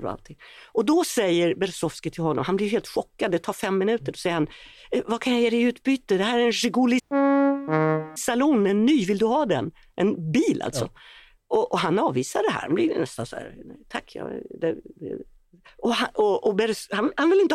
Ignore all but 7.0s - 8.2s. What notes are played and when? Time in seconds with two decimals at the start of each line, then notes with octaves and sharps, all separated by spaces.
7.12 C#4
7.68 D#3